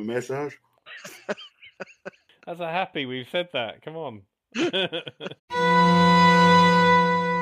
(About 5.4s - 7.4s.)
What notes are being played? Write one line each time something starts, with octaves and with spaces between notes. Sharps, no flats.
F3 B4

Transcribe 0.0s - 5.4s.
massage? That's a happy. We've said that. Come on.